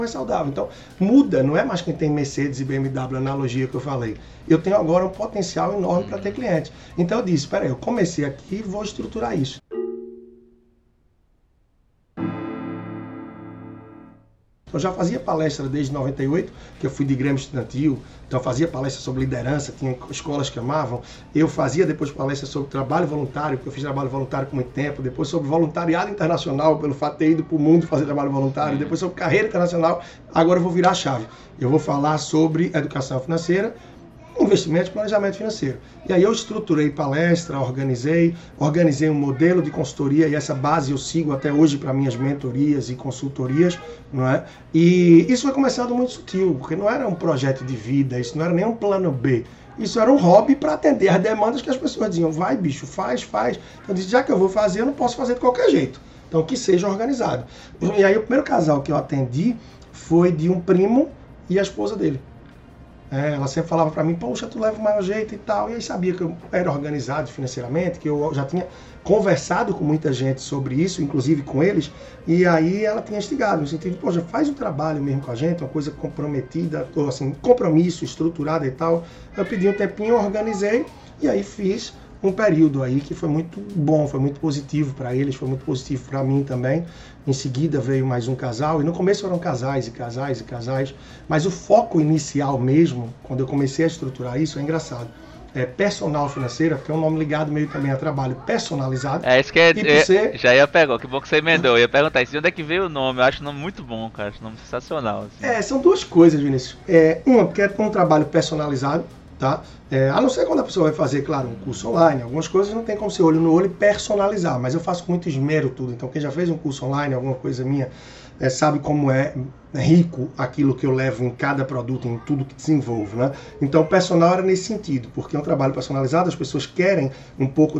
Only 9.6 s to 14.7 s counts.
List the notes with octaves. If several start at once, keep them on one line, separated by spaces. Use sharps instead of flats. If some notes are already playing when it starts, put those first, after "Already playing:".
A#3 F4 F#4 A4
F2 A2 D3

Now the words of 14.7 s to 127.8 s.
Então, eu já fazia palestra desde 98, que eu fui de Grêmio Estudantil, então eu fazia palestra sobre liderança, tinha escolas que amavam. Eu fazia depois palestra sobre trabalho voluntário, porque eu fiz trabalho voluntário por muito tempo, depois sobre voluntariado internacional, pelo fato de ter ido para o mundo fazer trabalho voluntário, depois sobre carreira internacional. Agora eu vou virar a chave. Eu vou falar sobre educação financeira, investimento e planejamento financeiro. E aí eu estruturei palestra, organizei, organizei um modelo de consultoria e essa base eu sigo até hoje para minhas mentorias e consultorias, não é? E isso foi começando muito sutil, porque não era um projeto de vida, isso não era nem um plano B. Isso era um hobby para atender as demandas que as pessoas diziam, vai bicho, faz, faz. Então eu disse, já que eu vou fazer, eu não posso fazer de qualquer jeito. Então que seja organizado. E aí o primeiro casal que eu atendi foi de um primo e a esposa dele. É, ela sempre falava para mim, poxa, tu leva o maior jeito e tal. E aí sabia que eu era organizado financeiramente, que eu já tinha conversado com muita gente sobre isso, inclusive com eles. E aí ela tinha instigado, no sentido, poxa, faz um trabalho mesmo com a gente, uma coisa comprometida, ou assim, compromisso, estruturada e tal. Eu pedi um tempinho, organizei e aí fiz um período aí que foi muito bom, foi muito positivo para eles, foi muito positivo para mim também. Em seguida veio mais um casal, e no começo eram casais e casais e casais, mas o foco inicial mesmo, quando eu comecei a estruturar isso, é engraçado. É personal financeira, porque é um nome ligado meio também a trabalho personalizado. É isso que é, E é- você- já ia pegar, que bom que você emendou. Eu ia perguntar isso, de onde é que veio o nome? Eu acho o nome muito bom, cara. Acho o nome sensacional. assim. É, são duas coisas, Vinícius. É, uma, porque é um trabalho personalizado, tá? É, a não ser quando a pessoa vai fazer, claro, um curso online, algumas coisas não tem como ser olho no olho e personalizar, mas eu faço com muito esmero tudo. Então, quem já fez um curso online, alguma coisa minha, é, sabe como é rico aquilo que eu levo em cada produto, em tudo que desenvolvo, né? Então, personal era nesse sentido, porque é um trabalho personalizado, as pessoas querem um pouco